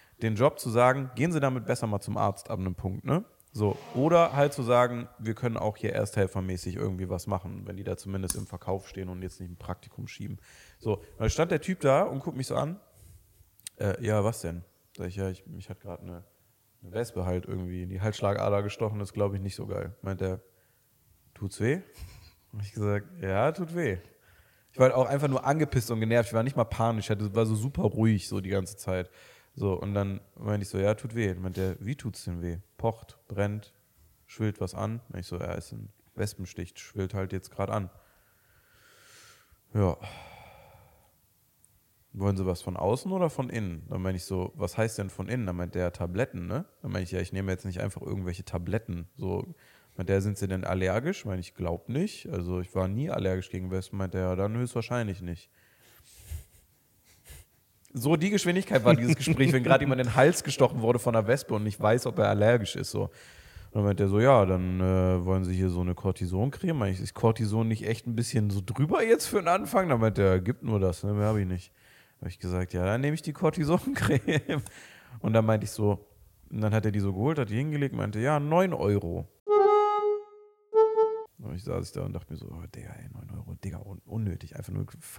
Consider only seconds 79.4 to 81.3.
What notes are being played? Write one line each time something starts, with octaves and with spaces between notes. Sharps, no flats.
G#4
G4
G#4
A4
A4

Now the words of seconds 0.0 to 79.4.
den Job zu sagen, gehen Sie damit besser mal zum Arzt ab einem Punkt, ne? So, oder halt zu sagen, wir können auch hier ersthelfermäßig irgendwie was machen, wenn die da zumindest im Verkauf stehen und jetzt nicht ein Praktikum schieben. So, dann stand der Typ da und guckt mich so an. Äh, ja, was denn? Sag ich, ja, ich, mich hat gerade eine eine Wespe halt irgendwie in die Halsschlagader gestochen, das glaube ich nicht so geil. Meint er, tut's weh? Hab ich gesagt, ja, tut weh. Ich war halt auch einfach nur angepisst und genervt. Ich war nicht mal panisch. Ich war so super ruhig so die ganze Zeit. So, und dann meinte ich so, ja, tut weh. Meint er, wie tut's denn weh? Pocht, brennt, schwillt was an? Und ich so, ja, ist ein Wespenstich, schwillt halt jetzt gerade an. Ja, wollen Sie was von außen oder von innen? Dann meine ich so, was heißt denn von innen? Dann meint der Tabletten, ne? Dann meine ich, ja, ich nehme jetzt nicht einfach irgendwelche Tabletten. So, meint der, sind Sie denn allergisch? Meine ich, glaub nicht. Also ich war nie allergisch gegen Wespen. Meint der, ja, dann höchstwahrscheinlich nicht. So die Geschwindigkeit war dieses Gespräch, wenn gerade jemand in den Hals gestochen wurde von einer Wespe und nicht weiß, ob er allergisch ist. So. Und dann meint er so, ja, dann äh, wollen Sie hier so eine Cortisoncreme? Meine ich, ist Cortison nicht echt ein bisschen so drüber jetzt für den Anfang? Dann meint er, gibt nur das, ne? mehr habe ich nicht. Habe ich gesagt, ja, dann nehme ich die Cortisoncreme. Und dann meinte ich so, und dann hat er die so geholt, hat die hingelegt, meinte, ja, 9 Euro.